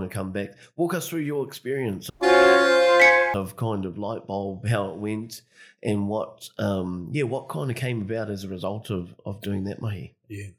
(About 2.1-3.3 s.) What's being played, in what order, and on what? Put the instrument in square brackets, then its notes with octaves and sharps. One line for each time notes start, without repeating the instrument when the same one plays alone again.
[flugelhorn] C#4 [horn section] F4 [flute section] F#4 C5 C#5
[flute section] C5
[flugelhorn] G#5 [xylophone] B6 C#7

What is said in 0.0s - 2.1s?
of come back. Walk us through your experience